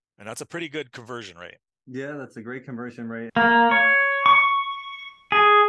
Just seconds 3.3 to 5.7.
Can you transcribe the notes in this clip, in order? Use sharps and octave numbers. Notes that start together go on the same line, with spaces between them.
A#3
C#5
C#6
G#4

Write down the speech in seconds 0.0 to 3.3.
And that's a pretty good conversion rate. Yeah, that's a great conversion rate.